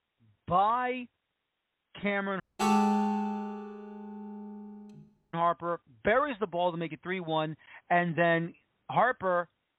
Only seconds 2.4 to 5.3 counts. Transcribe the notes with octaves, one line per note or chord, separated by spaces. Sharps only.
G#3 G4 A4 F#5 C#6